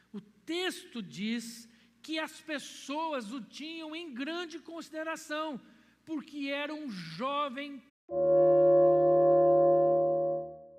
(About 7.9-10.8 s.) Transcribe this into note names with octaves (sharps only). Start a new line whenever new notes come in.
D#2 F4 C#5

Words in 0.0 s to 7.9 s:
texto diz que as pessoas o tinham em grande consideração, porque era um jovem